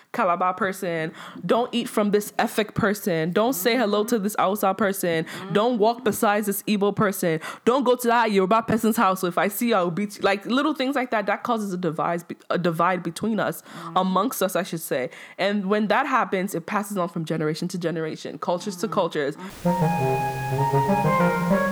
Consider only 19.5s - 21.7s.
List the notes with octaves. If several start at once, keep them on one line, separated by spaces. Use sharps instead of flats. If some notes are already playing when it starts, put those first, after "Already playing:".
F3 A#5
D#3 G#5
C3
C3
C#3 A#5
C#3 A#5
G3 G#5
D#3 C5
F3 A#4
G3 C#5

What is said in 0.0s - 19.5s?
Calabar person. Don't eat from this Efik person. Don't say hello to this Hausa person. Don't walk beside this Igbo person. Don't go to that Yoruba person's house. So if I see you, I'll beat you. Like little things like that, that causes a divide, a divide between us, amongst us, I should say. And when that happens, it passes on from generation to generation, cultures to cultures.